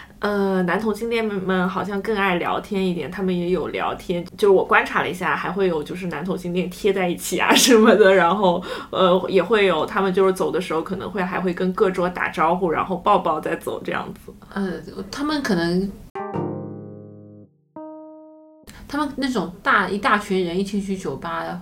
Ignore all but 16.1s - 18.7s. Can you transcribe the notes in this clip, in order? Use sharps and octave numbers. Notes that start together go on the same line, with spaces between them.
G#3 G4 A5
G#2 D3 F3 A#4
D#4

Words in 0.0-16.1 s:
呃，男同性恋们好像更爱聊天一点，他们也有聊天，就是我观察了一下，还会有就是男同性恋贴在一起啊什么的， 然后，呃，也会有他们就是走的时候可能会还会跟各桌打招呼，然后抱抱再走这样子。呃，他们可能